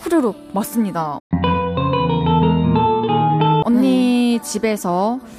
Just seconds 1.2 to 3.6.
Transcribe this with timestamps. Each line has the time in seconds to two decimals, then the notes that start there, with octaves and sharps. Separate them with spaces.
1.33 F2
1.44 B4
1.55 F2
1.77 C#3 C5
1.93 B4
1.99 E2
2.09 A#4
2.21 E2
2.26 A4
2.42 G#3 A#4
2.64 A#2
2.76 A4
2.87 A#2
3.03 A4
3.08 D#3 G#4
3.30 D#3
3.41 A4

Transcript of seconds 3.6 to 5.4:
언니 네. 집에서